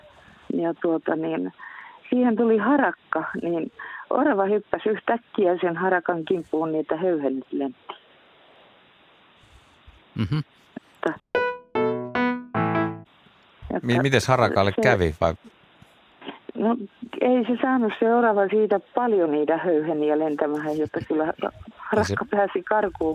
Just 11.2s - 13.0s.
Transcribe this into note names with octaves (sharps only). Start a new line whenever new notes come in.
B4
B2 A4
B3
A2 E3
E4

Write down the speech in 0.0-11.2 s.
ja tuota niin, siihen tuli harakka, niin orava hyppäsi yhtäkkiä sen harakan kimppuun niin, että höyhelit lentti. Mm-hmm.